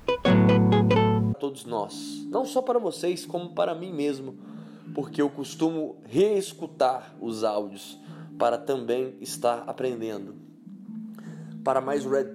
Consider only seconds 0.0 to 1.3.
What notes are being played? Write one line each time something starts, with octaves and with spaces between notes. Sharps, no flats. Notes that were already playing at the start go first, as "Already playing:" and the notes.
B4
A2 F#3 B3 C#5
B4
G#4
B4
A4